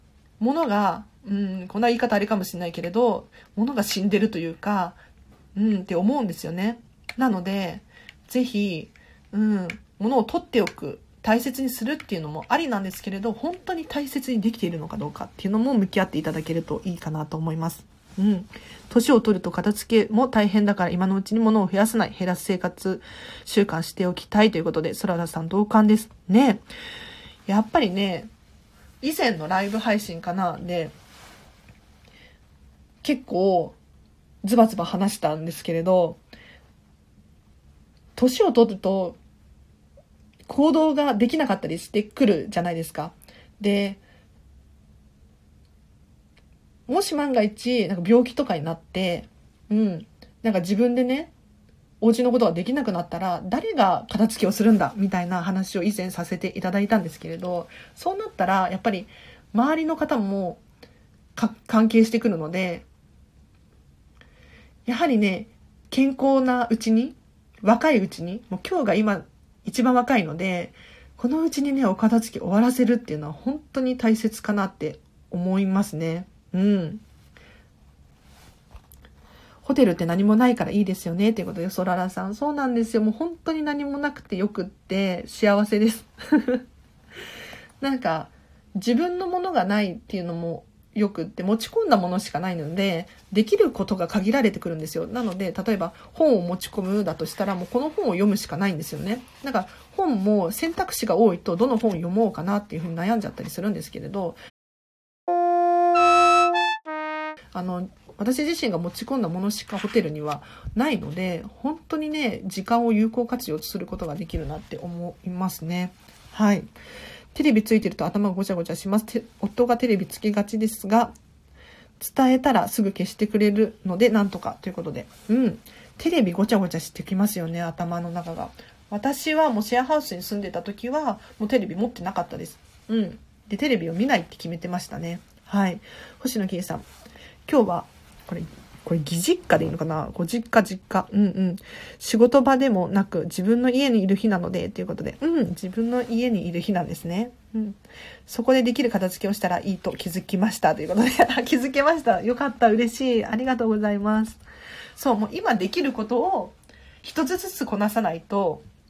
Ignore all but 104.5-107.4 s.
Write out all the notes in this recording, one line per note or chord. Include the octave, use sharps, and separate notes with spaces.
F4
E6
A5
D#4